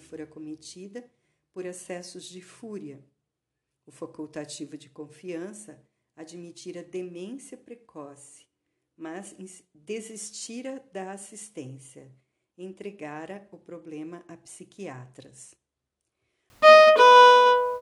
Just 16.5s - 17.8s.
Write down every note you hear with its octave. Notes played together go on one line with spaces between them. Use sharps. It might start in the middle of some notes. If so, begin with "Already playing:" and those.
D#5
B4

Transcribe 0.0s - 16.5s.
fora cometida por acessos de fúria. O facultativo de confiança admitira demência precoce, mas desistira da assistência, entregara o problema a psiquiatras.